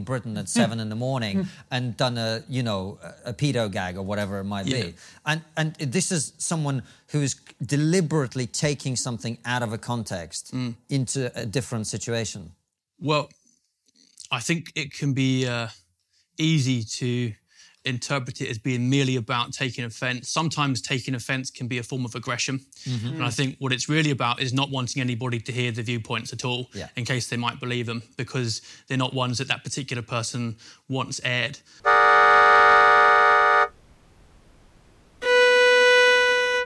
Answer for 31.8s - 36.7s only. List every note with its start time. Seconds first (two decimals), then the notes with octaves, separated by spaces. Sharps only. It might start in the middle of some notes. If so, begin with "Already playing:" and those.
31.86 G#4 A#4 D5 F#5
35.26 B4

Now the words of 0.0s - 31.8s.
Britain at hmm. seven in the morning hmm. and done a you know a, a pedo gag or whatever it might Yeah. be. And and this is someone who is deliberately taking something out of a context hmm. into a different situation. Well, I think it can be uh, easy to interpret it as being merely about taking offense. Sometimes taking offense can be a form of aggression. And I think what it's really about is not wanting anybody to hear the viewpoints at all Yeah. in case they might believe them because they're not ones that that particular person wants aired.